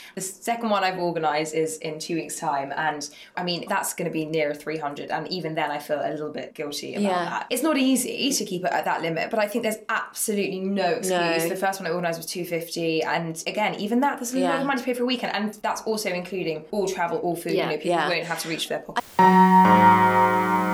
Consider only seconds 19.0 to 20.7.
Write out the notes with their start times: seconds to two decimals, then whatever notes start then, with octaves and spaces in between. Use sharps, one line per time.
19.19 F#3 A#5
19.65 G#2 A#5